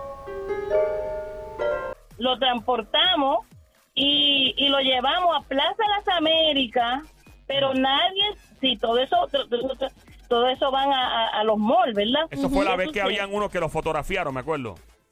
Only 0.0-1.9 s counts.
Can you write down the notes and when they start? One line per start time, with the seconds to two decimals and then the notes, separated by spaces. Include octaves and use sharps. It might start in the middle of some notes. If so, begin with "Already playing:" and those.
Already playing: C#5 E5 G#5 C#6
0.27 G4
0.49 G#4
0.70 G#4 A4 C5 D#5
1.59 F#4 A#4 B4 D5 F5
1.71 C5